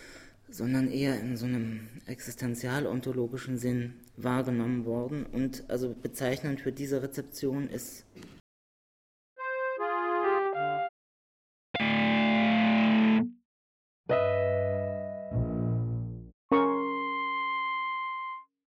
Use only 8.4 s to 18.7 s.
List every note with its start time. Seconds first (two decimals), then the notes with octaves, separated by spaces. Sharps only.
9.39 C5
9.79 F4 G#4
10.23 G4
10.56 D3 F5
11.75 A2 F5
14.09 G2 B4 D#5 E5
15.32 A#1
16.52 C#4 A#4 C6 C#6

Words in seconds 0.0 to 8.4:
sondern eher in so einem existenzial-ontologischen Sinn wahrgenommen worden. Und also bezeichnend für diese Rezeption ist